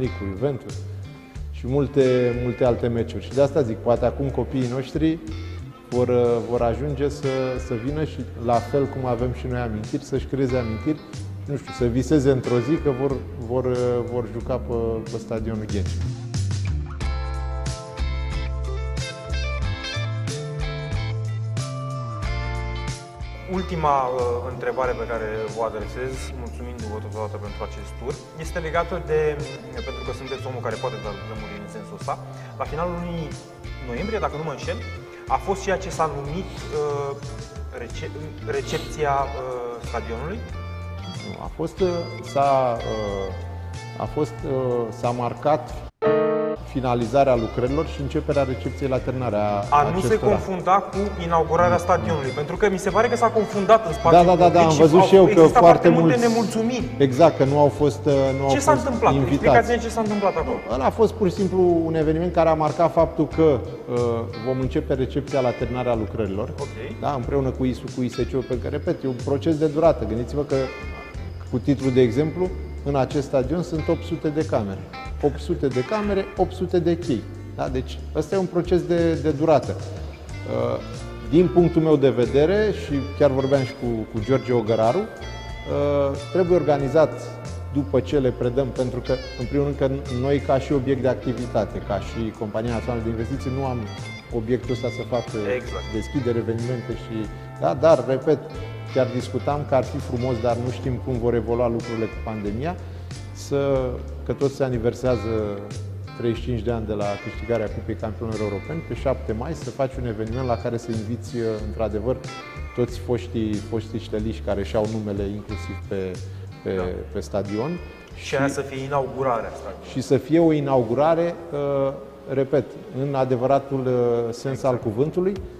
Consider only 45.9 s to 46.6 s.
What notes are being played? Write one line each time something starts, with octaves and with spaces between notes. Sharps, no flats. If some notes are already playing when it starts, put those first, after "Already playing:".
D#3 A3 D#4 A4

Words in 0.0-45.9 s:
League, cu Juventus și multe, multe alte meciuri. Și de asta zic, poate acum copiii noștri vor, uh, vor ajunge să, să vină și la fel cum avem și noi amintiri, să-și creeze amintiri, nu știu, să viseze într-o zi că vor, vor, uh, vor juca pe, pe stadionul Ghenci. Ultima uh, întrebare pe care vă adresez, mulțumindu-vă totodată pentru acest tur, este legată de, pentru că sunteți omul care poate da lămuriri în sensul ăsta, la finalul lunii noiembrie, dacă nu mă înșel, a fost ceea ce s-a numit uh, rece- recepția uh, stadionului. Nu, A fost, uh, s-a, uh, a fost, uh, s-a marcat